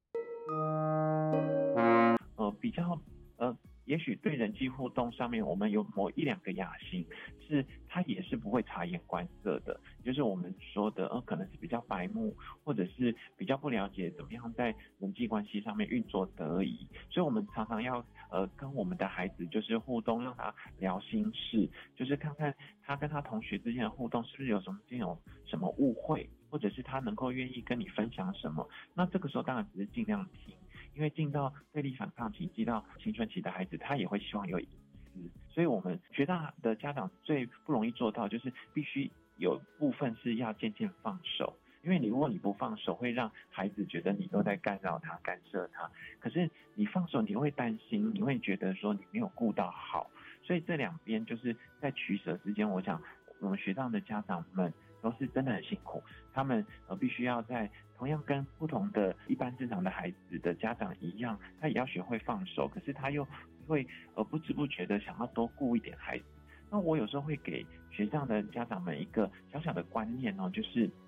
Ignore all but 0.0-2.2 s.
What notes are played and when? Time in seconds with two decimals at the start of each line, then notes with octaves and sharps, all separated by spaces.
0.15 A#4
0.49 D#3 D#6
1.32 C#4 A#4 C#5
1.75 A#2